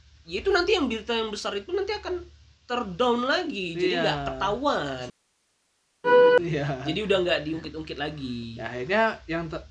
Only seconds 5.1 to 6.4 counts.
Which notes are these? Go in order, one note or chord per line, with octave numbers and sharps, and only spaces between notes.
B4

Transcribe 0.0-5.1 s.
ya itu nanti yang berita yang besar itu nanti akan terdown lagi, jadi Iya. nggak ketahuan.